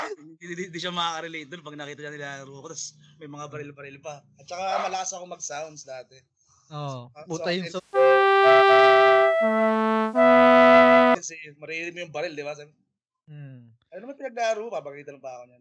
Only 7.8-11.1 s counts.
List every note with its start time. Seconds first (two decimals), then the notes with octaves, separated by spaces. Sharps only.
7.96 G4 C5
8.44 E5
8.68 E5
9.43 A3
10.16 B3 E5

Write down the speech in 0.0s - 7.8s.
hindi, hindi, hindi siya makaka-relate doon pag nakita niya nilalaro ko. Tapos may mga baril-baril pa. At saka malakas ako mag-sounds dati. Oh, Ah, puta yung so...